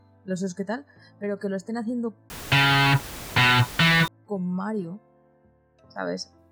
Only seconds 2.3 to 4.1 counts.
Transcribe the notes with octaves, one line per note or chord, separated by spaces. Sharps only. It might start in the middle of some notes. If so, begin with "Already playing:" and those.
C#3
B2
E3